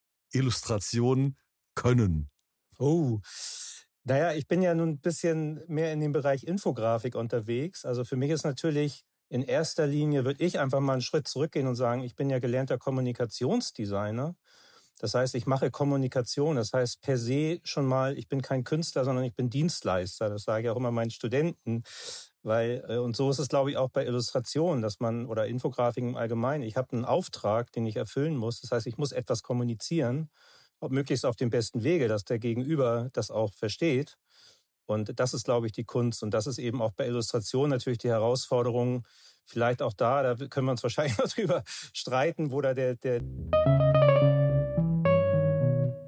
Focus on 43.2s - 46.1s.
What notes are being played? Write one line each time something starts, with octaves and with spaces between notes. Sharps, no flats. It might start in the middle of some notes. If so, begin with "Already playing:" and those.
Already playing: C2
E2
D#5
C#3 E5
D#5
C#3 D#5
D5
C#5
D5
C#3
C2
E3
G2 C#5
D#3
B2